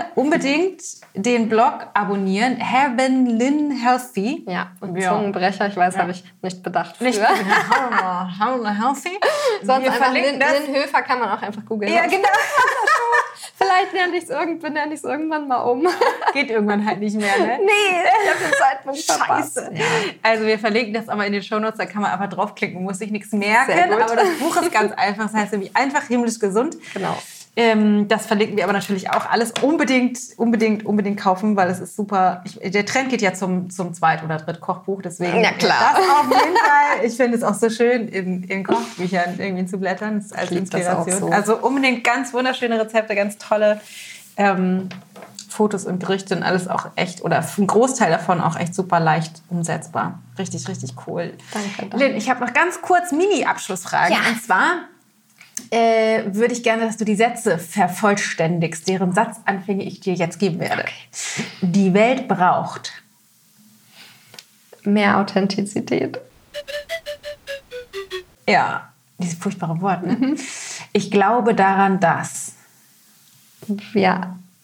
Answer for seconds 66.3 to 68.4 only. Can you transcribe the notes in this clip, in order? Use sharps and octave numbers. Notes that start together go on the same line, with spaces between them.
D5
C#5
D5
E5
D5
D5
C#5
B4
G4
F#4